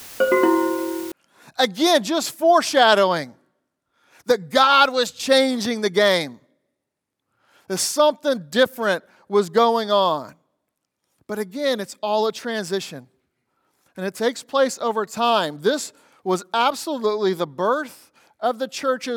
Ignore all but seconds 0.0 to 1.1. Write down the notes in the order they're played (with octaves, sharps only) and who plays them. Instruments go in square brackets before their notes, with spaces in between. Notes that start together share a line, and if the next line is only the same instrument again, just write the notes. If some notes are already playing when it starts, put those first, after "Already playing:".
[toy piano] C5
F#4
E4